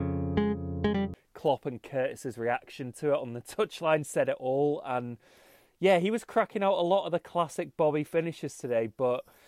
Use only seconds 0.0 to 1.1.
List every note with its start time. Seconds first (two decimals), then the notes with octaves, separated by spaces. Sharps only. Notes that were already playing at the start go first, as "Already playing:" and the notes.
Already playing: F2 C#3
0.37 G#3
0.84 G#3
0.94 G3